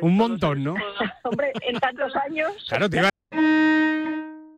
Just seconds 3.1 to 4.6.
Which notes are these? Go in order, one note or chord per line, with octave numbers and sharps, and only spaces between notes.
D#4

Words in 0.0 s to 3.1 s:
Un montón, ¿no? Hombre, en tantos años. Claro, te iba